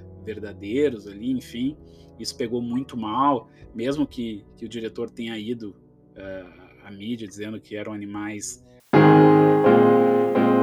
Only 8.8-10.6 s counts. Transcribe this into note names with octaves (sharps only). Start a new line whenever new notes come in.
G#2 D#3 G#3 C4 G#4
A#2 G#3 C4
A#2 G#3 C4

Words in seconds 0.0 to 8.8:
verdadeiros ali, enfim. Isso pegou muito mal, mesmo que, que o diretor tenha ido uh, à mídia dizendo que eram animais